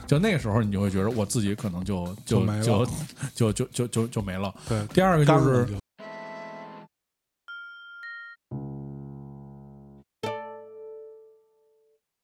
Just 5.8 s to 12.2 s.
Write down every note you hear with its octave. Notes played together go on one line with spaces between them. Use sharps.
E3 G#3 A3 B3 C4 E5 A5
F6
A#6
C#2
A4 D5